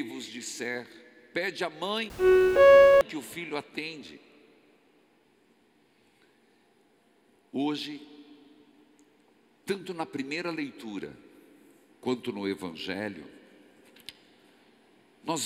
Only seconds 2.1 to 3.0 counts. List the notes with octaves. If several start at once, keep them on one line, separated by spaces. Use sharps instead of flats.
F#4
C#5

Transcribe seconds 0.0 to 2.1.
vos disser, pede à mãe